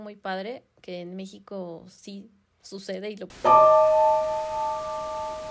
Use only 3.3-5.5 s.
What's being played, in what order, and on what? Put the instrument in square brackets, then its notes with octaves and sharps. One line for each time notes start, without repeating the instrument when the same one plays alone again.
[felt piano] D#5 A5 D6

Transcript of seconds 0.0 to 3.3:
muy padre que en México sí sucede y lo